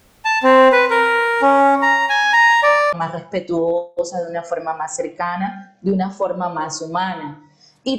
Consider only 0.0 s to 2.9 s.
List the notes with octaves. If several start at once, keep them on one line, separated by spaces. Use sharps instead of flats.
A5
C4
B4
A#4
C#4
A#5
G#5
A#5
D5